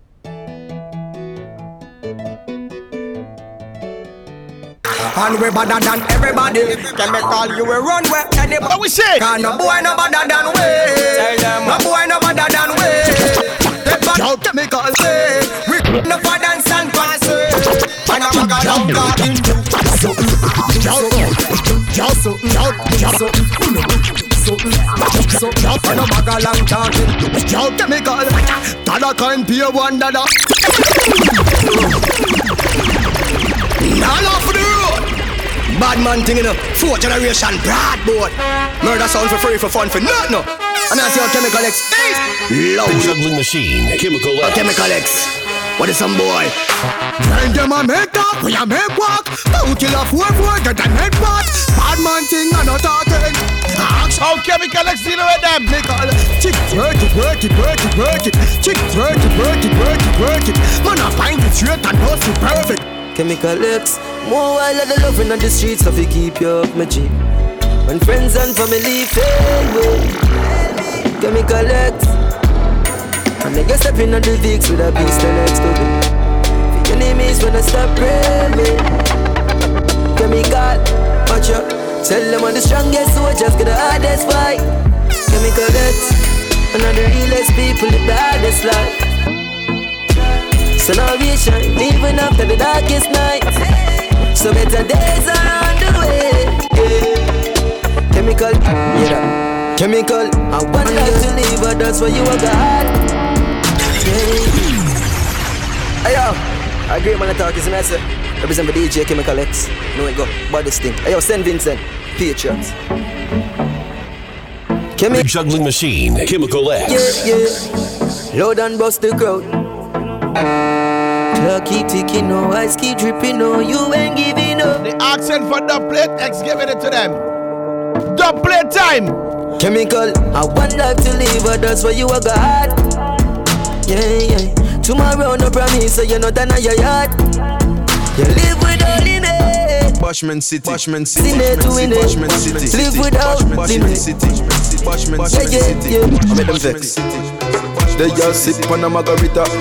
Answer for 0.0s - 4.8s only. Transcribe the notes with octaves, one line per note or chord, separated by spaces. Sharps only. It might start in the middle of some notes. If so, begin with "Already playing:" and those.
E3 A4 D5
B3
E3
E3
B3 F#4 B4
A2
E3
B3
A2 A4 D5
E5
B3 A4 D5
B3 F#4 B4
B3 F#4 B4
B3 A4 D5
A2
A2
A2
E5
F#3 A4 D5
B3
D3
B3
D5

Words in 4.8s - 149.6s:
And we better than everybody Chemical you will run where anybody What we say? Cause no boy no better than we No boy no better than we They bad chemical say We no for dance and pass And I'm a god out talking to Something Just something Just something Something Something And I'm a long talking Yo chemical Dollar kind pay one dada All off the road. Bad man thing you know. Fourth generation broad board. Murder sound for free for fun for nothing no. And I see how chemical X. Loud Juggling machine, Chemical X. Chemical X. What is some boy? When them a make talk, we a make walk. Two killer four four get a head pot Bad man thing and not talking Ask How Chemical X with them? Chemical Chick work it, work it, work it, work it Chick work it, work it, work it, work it. Man, I find it straight and know it perfect. Chemical X, more while of the loving on the streets, so fi keep you up my G. When friends and family fail me, Chemical X. And they get stepping on the Vicks with a beast the next to me. For enemies when I stop praying. Chemical, watch out. Tell them I'm the strongest soldiers, get the hardest fight. Chemical X, and I'm the realest people live the hardest life. So now we shine even after the darkest night. So better days are on the way. Yeah. Chemical, yeah. Chemical, I want life to live, but that's why you are God. Yeah. Hey yo, I agree man, I talk is nice. Represent the DJ Chemical X. Know it go, but this thing. Hey yo, St. Vincent, Patriots. The juggling machine, Chemical X. Yeah, yeah. Load and bust the crowd. Clock keep ticking, no ice keep dripping, no you ain't giving up. The accent for the plate, X giving it to them. The plate time. Chemical, I want life to live, but that's why you are God. Yeah, yeah. Tomorrow no promise, so you're not done your yard. You live with all in it. Bushman City, Bushman City, Sin it to win it. Bushman City, Live without Bushman limit. City, Bushman Yeah, City, yeah, yeah. I made them vex. They just sip on a margarita.